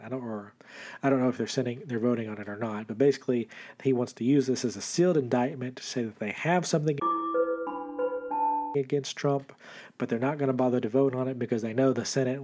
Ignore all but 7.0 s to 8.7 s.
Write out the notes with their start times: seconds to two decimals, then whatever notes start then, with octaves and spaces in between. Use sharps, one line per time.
7.01 E4 D6
7.34 B4
7.67 D4 B5
7.99 B4 B5
8.31 D4 A5